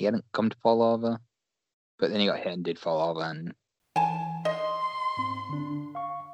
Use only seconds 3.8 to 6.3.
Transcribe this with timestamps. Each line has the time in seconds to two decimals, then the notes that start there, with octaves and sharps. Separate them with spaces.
3.96 E3 G#5 A5
4.45 D#5 C6 D#6
5.17 G#2 C4
5.49 D3 D4
5.95 F5 C#6